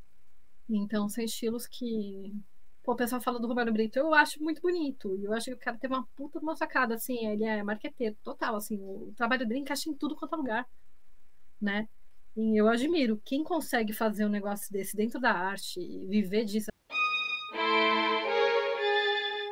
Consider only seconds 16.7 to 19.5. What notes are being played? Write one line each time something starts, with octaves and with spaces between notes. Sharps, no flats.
D#6
A3 E4 A4 C6 D7
G#4 A#4 C#5
G#4 A6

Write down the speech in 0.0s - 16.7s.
Então, são estilos que Pô, o pessoal fala do Romero Brito, eu acho muito bonito. E eu acho que o cara teve uma puta uma sacada, assim, ele é marqueteiro total, assim, o trabalho dele encaixa em tudo quanto é lugar, né? E eu admiro quem consegue fazer um negócio desse dentro da arte e viver disso